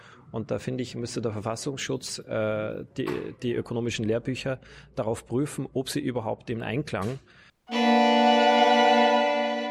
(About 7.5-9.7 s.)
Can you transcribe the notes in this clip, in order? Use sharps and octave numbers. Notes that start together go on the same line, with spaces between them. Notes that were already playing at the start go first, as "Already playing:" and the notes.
A#3 D4 B4 F#5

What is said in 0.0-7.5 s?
Und da finde ich, müsste der Verfassungsschutz äh, die, die ökonomischen Lehrbücher darauf prüfen, ob sie überhaupt im Einklang